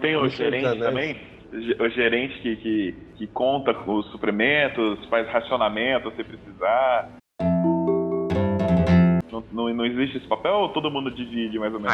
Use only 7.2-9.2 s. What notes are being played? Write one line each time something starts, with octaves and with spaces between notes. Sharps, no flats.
F2 E5
E4
G4
G4
F2
G2 C5
G2 E5
F2
E2
F2 C5